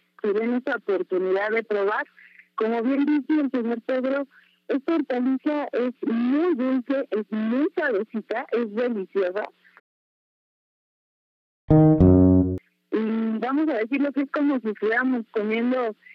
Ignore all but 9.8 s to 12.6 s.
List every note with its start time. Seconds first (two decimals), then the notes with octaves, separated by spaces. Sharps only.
11.70 D#3
12.00 F#2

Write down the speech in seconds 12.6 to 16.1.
Y vamos a decirlo que es como si estuviéramos comiendo